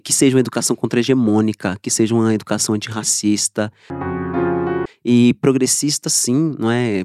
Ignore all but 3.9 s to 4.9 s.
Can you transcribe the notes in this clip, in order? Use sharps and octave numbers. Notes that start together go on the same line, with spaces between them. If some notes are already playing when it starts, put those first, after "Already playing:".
Already playing: F2 C#3 F3 G#4
F2 F#4
C#3 F3 F4
F#4